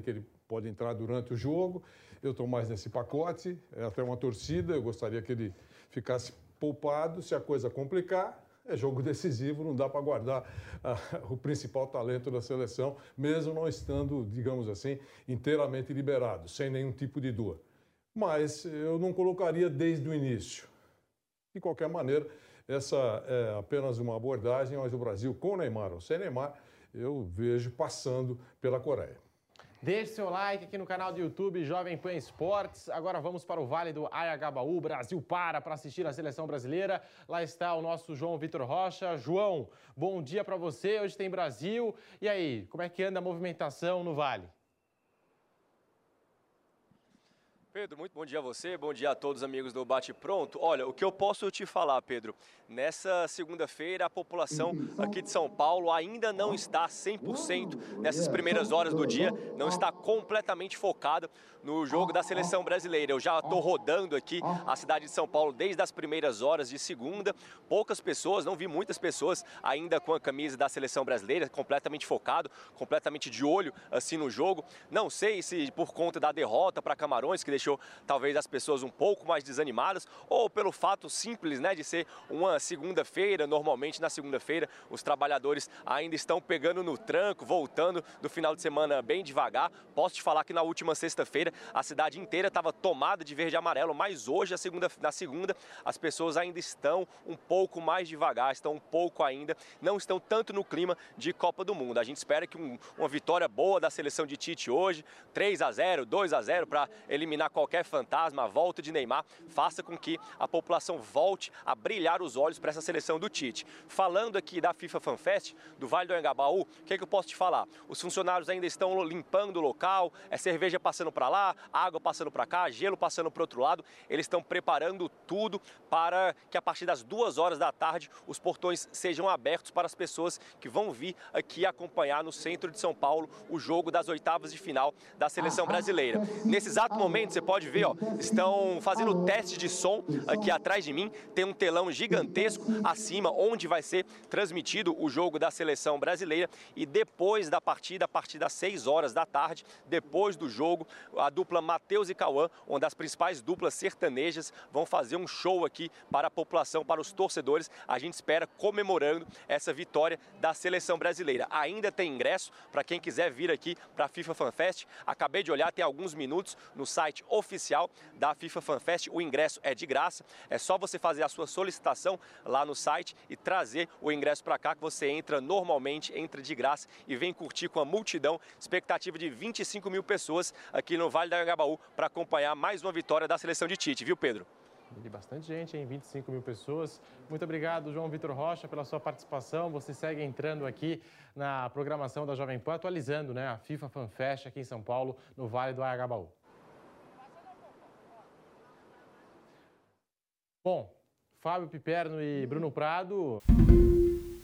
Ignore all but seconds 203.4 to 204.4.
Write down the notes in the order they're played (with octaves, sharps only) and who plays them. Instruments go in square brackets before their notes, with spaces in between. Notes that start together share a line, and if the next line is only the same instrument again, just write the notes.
[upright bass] A#3
E4
F4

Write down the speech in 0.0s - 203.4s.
que ele pode entrar durante o jogo. Eu estou mais nesse pacote, é até uma torcida, eu gostaria que ele ficasse poupado. Se a coisa complicar, é jogo decisivo, não dá para guardar uh, o principal talento da seleção, mesmo não estando, digamos assim, inteiramente liberado, sem nenhum tipo de dor. Mas eu não colocaria desde o início. De qualquer maneira, essa é apenas uma abordagem, mas o Brasil, com Neymar ou sem Neymar, eu vejo passando pela Coreia. Deixe seu like aqui no canal do YouTube Jovem Pan Esportes. Agora vamos para o Vale do Ayagabaú. Brasil para para assistir a seleção brasileira. Lá está o nosso João Vitor Rocha. João, bom dia para você. Hoje tem Brasil. E aí, como é que anda a movimentação no Vale? Pedro, muito bom dia a você, bom dia a todos os amigos do Bate Pronto. Olha, o que eu posso te falar, Pedro, nessa segunda-feira a população aqui de São Paulo ainda não está 100% nessas primeiras horas do dia, não está completamente focada no jogo da seleção brasileira. Eu já estou rodando aqui a cidade de São Paulo desde as primeiras horas de segunda. Poucas pessoas, não vi muitas pessoas ainda com a camisa da seleção brasileira, completamente focado, completamente de olho assim no jogo. Não sei se por conta da derrota para Camarões, que deixou talvez as pessoas um pouco mais desanimadas, ou pelo fato simples né, de ser uma segunda-feira. Normalmente na segunda-feira os trabalhadores ainda estão pegando no tranco, voltando do final de semana bem devagar. Posso te falar que na última sexta-feira a cidade inteira estava tomada de verde e amarelo, mas hoje, segunda, na segunda, as pessoas ainda estão um pouco mais devagar, estão um pouco ainda, não estão tanto no clima de Copa do Mundo. A gente espera que um, uma vitória boa da seleção de Tite hoje, 3 a 0 2 a 0 para eliminar qualquer fantasma, a volta de Neymar, faça com que a população volte a brilhar os olhos para essa seleção do Tite. Falando aqui da FIFA Fan Fest, do Vale do Anhangabaú, o que, é que eu posso te falar? Os funcionários ainda estão limpando o local, é cerveja passando para lá, água passando para cá, gelo passando para o outro lado. Eles estão preparando tudo para que a partir das duas horas da tarde os portões sejam abertos para as pessoas que vão vir aqui acompanhar no centro de São Paulo o jogo das oitavas de final da seleção brasileira. Nesse exato momento, você pode ver, ó, estão fazendo teste de som aqui atrás de mim. Tem um telão gigantesco acima onde vai ser transmitido o jogo da seleção brasileira. E depois da partida, a partir das 6 horas da tarde, depois do jogo, a dupla Matheus e Cauã, uma das principais duplas sertanejas, vão fazer um show aqui para a população, para os torcedores. A gente espera comemorando essa vitória da seleção brasileira. Ainda tem ingresso para quem quiser vir aqui para a FIFA Fan Fest. Acabei de olhar, tem alguns minutos no site oficial da FIFA FanFest. O ingresso é de graça, é só você fazer a sua solicitação lá no site e trazer o ingresso para cá que você entra normalmente, entra de graça e vem curtir com a multidão. Expectativa de 25 mil pessoas aqui no Vale do Anhangabaú para acompanhar mais uma vitória da seleção de Tite, viu Pedro? De bastante gente, em 25 mil pessoas. Muito obrigado, João Vitor Rocha, pela sua participação. Você segue entrando aqui na programação da Jovem Pan, atualizando né, a FIFA FanFest aqui em São Paulo, no Vale do Anhangabaú. Bom, Fábio Piperno e Bruno Prado,